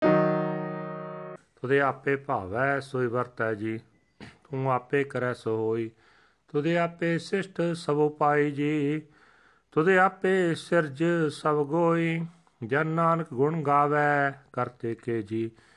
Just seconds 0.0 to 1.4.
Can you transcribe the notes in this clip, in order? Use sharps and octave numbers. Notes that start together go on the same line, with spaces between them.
D#3 F#3 D#4